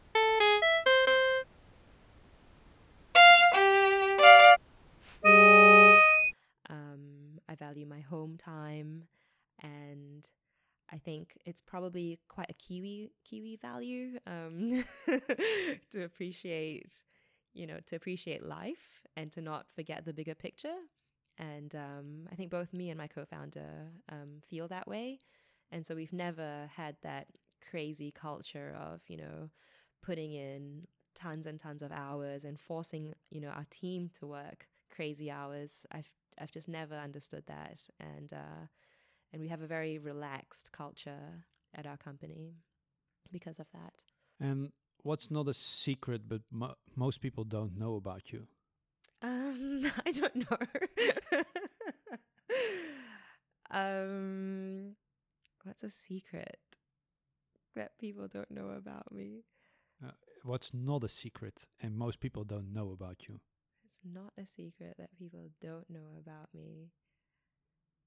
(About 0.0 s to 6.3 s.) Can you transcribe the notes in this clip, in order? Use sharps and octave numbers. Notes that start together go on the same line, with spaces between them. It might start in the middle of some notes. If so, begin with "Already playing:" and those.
A4
G#4
E5
C5
C5
F5
G4
D5 F5
G3 G#4 D#5 D#7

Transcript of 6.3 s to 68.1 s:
um, I value my home time and I think it's probably quite a Kiwi Kiwi value um, to appreciate, you know, to appreciate life and to not forget the bigger picture. And um, I think both me and my co-founder um, feel that way, and so we've never had that crazy culture of you know putting in tons and tons of hours and forcing you know our team to work crazy hours. I've I've just never understood that, and uh, and we have a very relaxed culture at our company because of that. And what's not a secret, but mo- most people don't know about you? Um, I don't know. um, what's a secret that people don't know about me? Uh, what's not a secret and most people don't know about you? It's not a secret that people don't know about me.